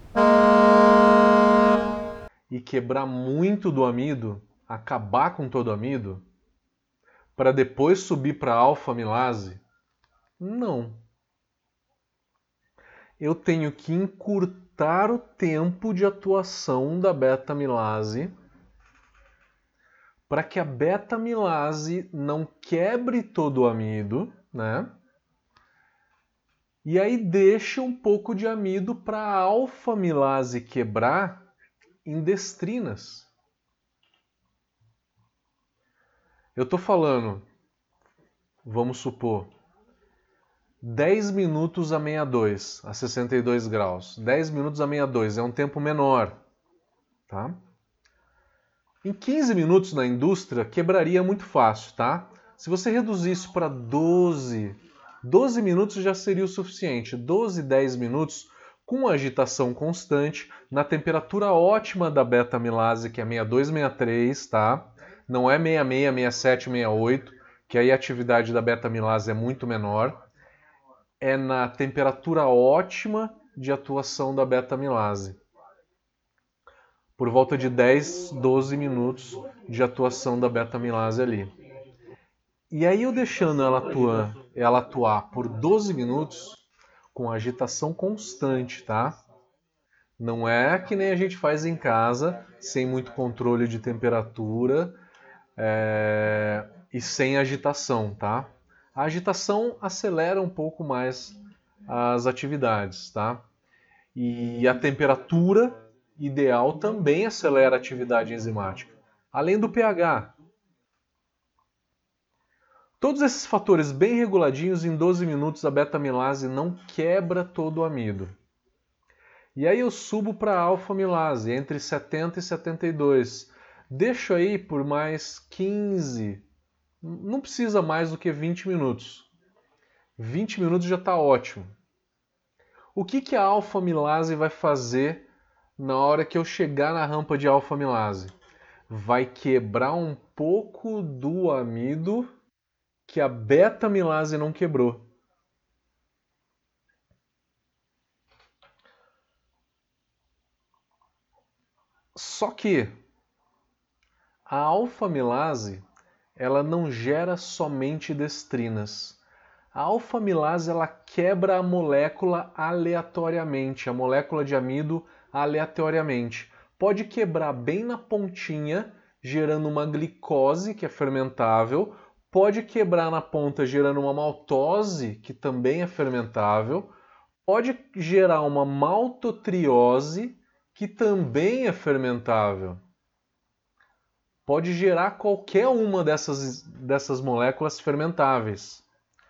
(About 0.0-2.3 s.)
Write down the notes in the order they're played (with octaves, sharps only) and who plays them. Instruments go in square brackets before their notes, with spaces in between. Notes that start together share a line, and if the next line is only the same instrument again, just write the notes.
[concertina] G#3 A#3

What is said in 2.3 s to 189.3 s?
e quebrar muito do amido, acabar com todo o amido, para depois subir para a alfa-amilase? Não eu tenho que encurtar o tempo de atuação da beta-amilase para que a beta-amilase não quebre todo o amido, né? E aí deixa um pouco de amido para a alfa-amilase quebrar em destrinas. Eu estou falando, vamos supor, 10 minutos a 62, a 62 graus. 10 minutos a 62 é um tempo menor. Tá? Em 15 minutos na indústria quebraria muito fácil, tá? Se você reduzir isso para 12, 12 minutos já seria o suficiente. 12, 10 minutos com agitação constante, na temperatura ótima da beta-amilase, que é 62, 63, tá? Não é 66, 67, 68, que aí a atividade da beta-amilase é muito menor é na temperatura ótima de atuação da beta-amilase. Por volta de 10, 12 minutos de atuação da beta-amilase ali. E aí eu deixando ela atuar, ela atuar por 12 minutos com agitação constante, tá? Não é que nem a gente faz em casa, sem muito controle de temperatura é, e sem agitação, tá? A agitação acelera um pouco mais as atividades, tá? E a temperatura ideal também acelera a atividade enzimática, além do pH. Todos esses fatores bem reguladinhos, em 12 minutos a beta-amilase não quebra todo o amido. E aí eu subo para a alfa-amilase, entre 70 e 72. Deixo aí por mais 15, não precisa mais do que 20 minutos. 20 minutos já está ótimo. O que, que a alfa-amilase vai fazer na hora que eu chegar na rampa de alfa-amilase? Vai quebrar um pouco do amido que a beta-amilase não quebrou. Só que a alfa-amilase ela não gera somente destrinas. A alfa-amilase ela quebra a molécula aleatoriamente, a molécula de amido aleatoriamente. Pode quebrar bem na pontinha, gerando uma glicose que é fermentável, pode quebrar na ponta gerando uma maltose, que também é fermentável, pode gerar uma maltotriose, que também é fermentável. Pode gerar qualquer uma dessas, dessas moléculas fermentáveis.